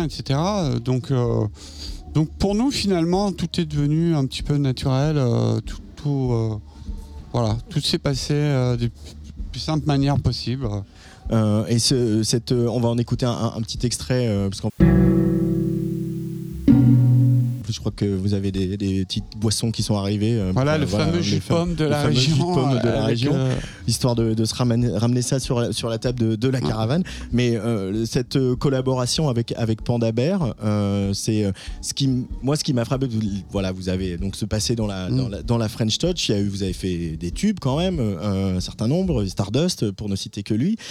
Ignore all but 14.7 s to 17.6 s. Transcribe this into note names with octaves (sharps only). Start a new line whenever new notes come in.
C2 E3 F#3
B2 A#3 C#4